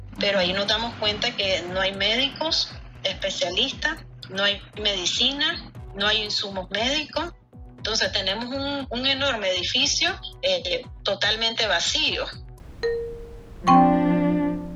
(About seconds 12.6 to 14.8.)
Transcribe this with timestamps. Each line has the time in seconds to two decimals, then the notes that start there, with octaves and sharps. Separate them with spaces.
12.83 A#4
13.67 F3 C4 D4 G5 C#6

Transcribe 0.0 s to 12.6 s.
pero ahí nos damos cuenta que no hay médicos especialistas, no hay medicina, no hay insumos médicos. Entonces tenemos un, enorme edificio eh, totalmente vacío.